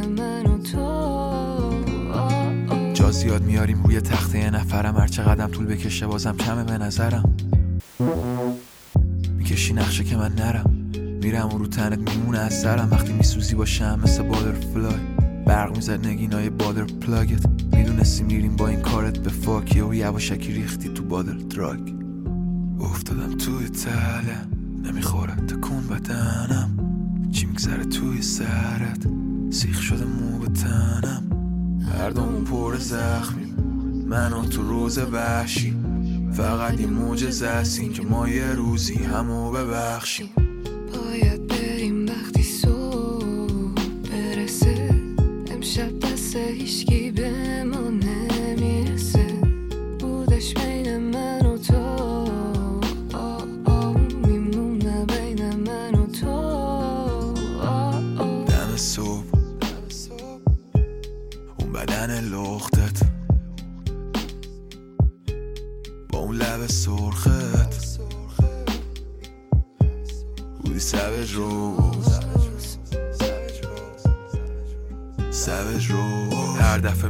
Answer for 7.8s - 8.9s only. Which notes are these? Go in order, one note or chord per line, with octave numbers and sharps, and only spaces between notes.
B2
E3
E2
B2